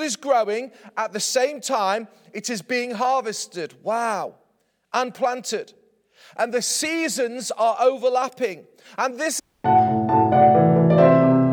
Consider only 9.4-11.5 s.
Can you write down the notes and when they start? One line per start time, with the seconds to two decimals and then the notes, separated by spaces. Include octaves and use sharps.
9.64 A2 F#5 A5
9.88 A2
10.09 A2 F#5 A5
10.32 A2 D5 F#5
10.55 E3
10.76 E3
10.90 D5
10.98 C3 C5 E5
11.21 C3